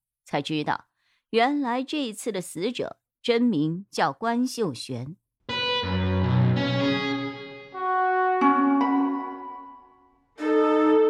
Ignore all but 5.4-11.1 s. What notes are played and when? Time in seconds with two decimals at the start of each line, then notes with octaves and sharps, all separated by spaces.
5.49 B4
5.83 F#2
6.23 B1
6.56 C#4
6.80 G#4
7.74 F#4
8.41 C#4
8.81 F#4 B5
10.39 D#4 A4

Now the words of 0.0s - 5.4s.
才知道原来这一次的死者真名叫关秀璇，